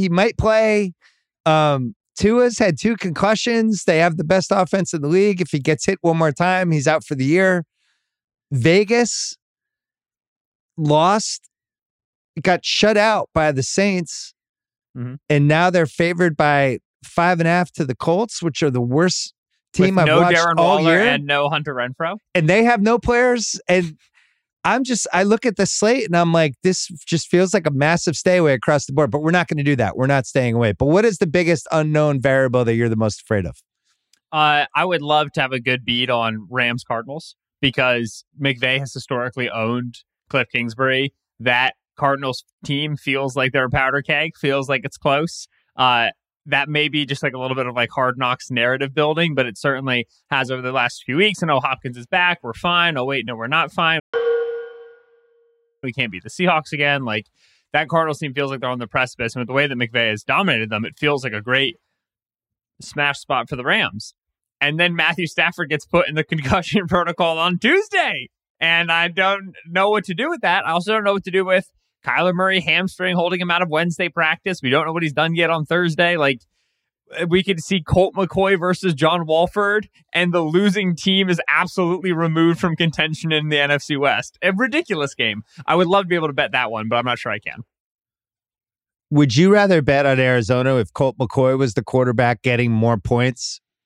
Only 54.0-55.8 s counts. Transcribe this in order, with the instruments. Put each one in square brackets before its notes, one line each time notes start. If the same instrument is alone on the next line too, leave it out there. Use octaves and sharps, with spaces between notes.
[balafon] A#4 B4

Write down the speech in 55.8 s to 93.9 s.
We can't beat the Seahawks again. Like that Cardinals team feels like they're on the precipice. And with the way that McVay has dominated them, it feels like a great smash spot for the Rams. And then Matthew Stafford gets put in the concussion protocol on Tuesday. And I don't know what to do with that. I also don't know what to do with Kyler Murray hamstring holding him out of Wednesday practice. We don't know what he's done yet on Thursday. Like we could see Colt McCoy versus John Wolford, and the losing team is absolutely removed from contention in the NFC West. A ridiculous game. I would love to be able to bet that one, but I'm not sure I can. Would you rather bet on Arizona if Colt McCoy was the quarterback getting more points